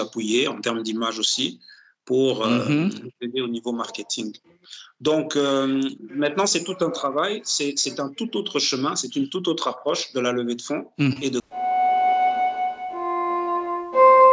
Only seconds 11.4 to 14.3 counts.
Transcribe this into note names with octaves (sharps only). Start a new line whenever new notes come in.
F#5
F4
C5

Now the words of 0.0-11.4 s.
appuyer en termes d'image aussi pour euh, nous aider au niveau marketing. Donc maintenant, c'est tout un travail, c'est un tout autre chemin, c'est une toute autre approche de la levée de fonds et de